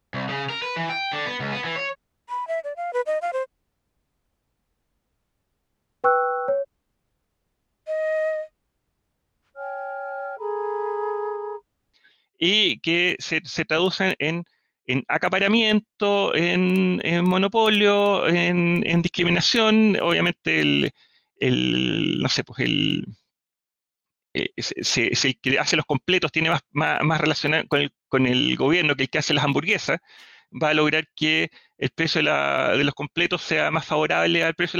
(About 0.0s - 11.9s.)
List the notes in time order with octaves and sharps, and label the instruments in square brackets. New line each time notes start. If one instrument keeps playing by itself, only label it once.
[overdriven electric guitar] C2
C#3
A#4
B4
E3
G5
D3
B3
C#2
B3
E3
C#5
[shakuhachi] B5
E5
D5
F5
B4
D#5
F5
C5
[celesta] B4 G5 C#6 E6 F#6
C#5
[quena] D#5
[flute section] C#5 G5 G#5 F6
G#4 A4 A#5 B5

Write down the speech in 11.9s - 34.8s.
Y que se, se traducen en en acaparamiento, en, monopolio, en, discriminación, obviamente el, no sé, pues el, eh, que hace los completos tiene más, más, relación con el, con el, gobierno que el que hace las hamburguesas, va a lograr que el precio de, los completos sea más favorable al precio de